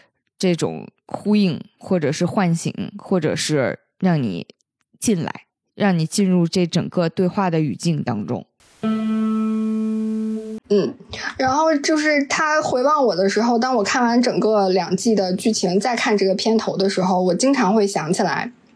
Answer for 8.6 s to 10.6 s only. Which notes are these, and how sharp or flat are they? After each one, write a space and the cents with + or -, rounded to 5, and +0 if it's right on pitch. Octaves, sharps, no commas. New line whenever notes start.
A3 -10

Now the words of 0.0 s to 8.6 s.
这种呼应，或者是唤醒，或者是让你进来，让你进入这整个对话的语境当中。